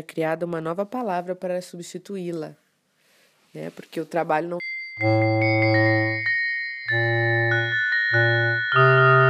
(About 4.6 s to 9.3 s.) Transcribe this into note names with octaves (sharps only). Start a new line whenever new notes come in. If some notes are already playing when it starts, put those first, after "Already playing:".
Already playing: C7
A2 C7
C7
C#7
C7
A#6
C7
A#6
A#2 A6
F#6
A6
A#6
A#2 F#6
F6
C3 D#6
F6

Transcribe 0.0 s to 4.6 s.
criada uma nova palavra para substituí-la, né? Porque o trabalho não